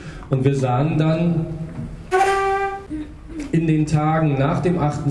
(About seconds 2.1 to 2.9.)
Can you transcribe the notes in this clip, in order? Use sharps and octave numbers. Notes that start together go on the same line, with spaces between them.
F#4
G5
G4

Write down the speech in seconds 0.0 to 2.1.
Und wir sahen dann